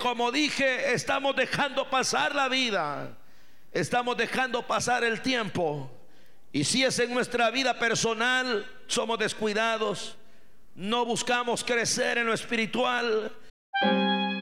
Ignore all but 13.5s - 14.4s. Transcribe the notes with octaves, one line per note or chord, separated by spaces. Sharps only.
G5
G3 C4 G4 G#5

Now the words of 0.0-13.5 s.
como dije, estamos dejando pasar la vida, estamos dejando pasar el tiempo. Y si es en nuestra vida personal, somos descuidados, no buscamos crecer en lo espiritual,